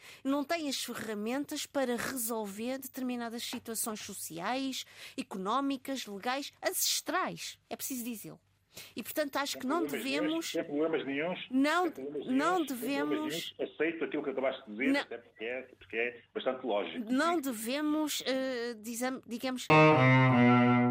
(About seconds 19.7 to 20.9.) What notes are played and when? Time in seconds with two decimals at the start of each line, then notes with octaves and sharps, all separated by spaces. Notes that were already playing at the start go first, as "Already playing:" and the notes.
Already playing: D#3
19.96 C3
20.33 B2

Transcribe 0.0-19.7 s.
não tem as ferramentas para resolver determinadas situações sociais, económicas, legais, ancestrais. É preciso dizê-lo. E, portanto, acho que não devemos. Sem problemas. Não- problemas não devemos-. Aceito aquilo que acabaste de dizer, Não. até porque é, porque é bastante lógico. não devemos, dizem- digamos,